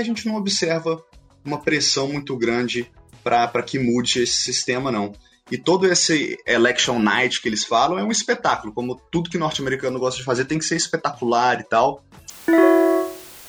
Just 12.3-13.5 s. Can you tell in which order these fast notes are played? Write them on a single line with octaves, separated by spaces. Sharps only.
E4 E5 F#4 C#5